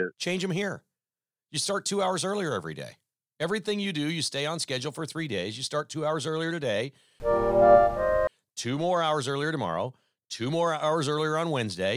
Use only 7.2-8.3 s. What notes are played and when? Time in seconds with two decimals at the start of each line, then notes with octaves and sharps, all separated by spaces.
7.24 A#2 G3 A#4 D5
7.61 D5 F5
7.97 C5 D#5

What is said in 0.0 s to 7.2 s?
Change them here. You start two hours earlier every day. Everything you do, you stay on schedule for three days. You start two hours earlier today,